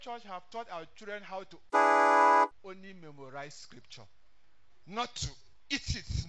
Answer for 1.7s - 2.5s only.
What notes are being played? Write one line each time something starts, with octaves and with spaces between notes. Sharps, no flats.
D4 E4 G#4 B4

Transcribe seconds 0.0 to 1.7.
church have taught our children how to